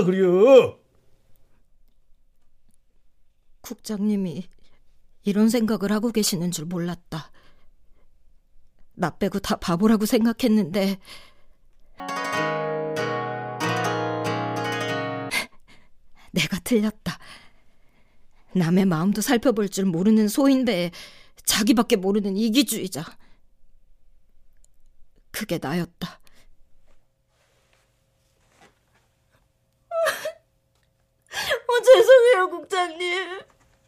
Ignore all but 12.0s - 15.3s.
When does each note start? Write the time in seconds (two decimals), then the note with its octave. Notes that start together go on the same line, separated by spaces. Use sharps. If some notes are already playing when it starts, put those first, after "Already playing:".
Already playing: F#3 C#4
12.08 C#5 F5
12.16 B4 D#5
12.24 C#5 F5
12.32 D#3 G#3 C#4 B4 D#5
12.96 B2 G#3 C#4 F#4
13.60 A#2 F3 B3 D#4 F#4
13.69 F4
13.76 F#4
13.84 F4 G#4
14.25 A#2 F3 G#3 C#4
14.56 F4 G#4
14.64 D#5 F#5
14.72 F5 G#5
14.80 D#5 F#5
14.88 C#3 F#3 C#4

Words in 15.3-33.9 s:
내가 틀렸다. 남의 마음도 살펴볼 줄 모르는 소인배 자기밖에 모르는 이기주의자. 그게 나였다. 어, 죄송해요, 국장님.